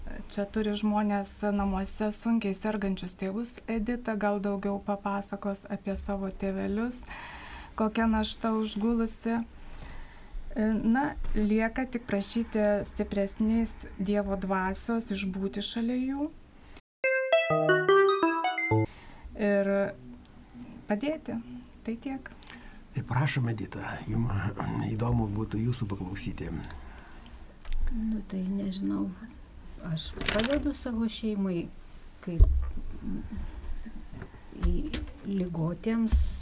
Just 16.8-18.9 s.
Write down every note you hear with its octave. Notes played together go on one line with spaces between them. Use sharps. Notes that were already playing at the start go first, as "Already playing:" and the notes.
C5
E5
D#3
F#4
G4
D#6
E4
F#5
C7
A2